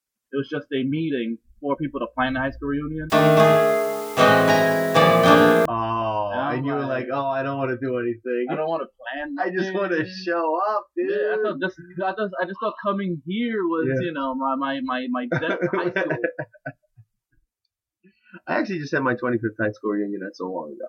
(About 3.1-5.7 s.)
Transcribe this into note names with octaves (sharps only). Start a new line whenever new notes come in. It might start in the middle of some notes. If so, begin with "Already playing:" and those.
D#3 A3 D4
A3 G#4
A2 E3 G#3 C4 F#4 D#5
E4 G#5 A#5
A#2 E3 F3 D5
A3 A#3 D4 G#4 G5